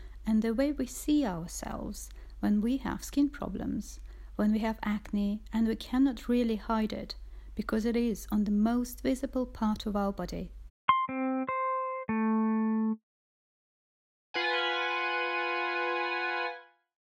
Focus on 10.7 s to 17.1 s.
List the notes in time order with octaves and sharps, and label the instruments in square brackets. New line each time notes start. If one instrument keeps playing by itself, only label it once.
[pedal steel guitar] C6
C4
C5
A3
[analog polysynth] F4 B4 F#5 G#5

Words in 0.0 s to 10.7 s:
and the way we see ourselves when we have skin problems, when we have acne, and we cannot really hide it because it is on the most visible part of our body,